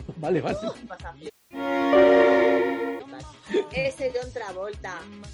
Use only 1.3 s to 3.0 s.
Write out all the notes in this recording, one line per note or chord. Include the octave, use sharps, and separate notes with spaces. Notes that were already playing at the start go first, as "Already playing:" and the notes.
C#4 F4 A#4
F#4 D5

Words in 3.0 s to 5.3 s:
Ese John Travolta,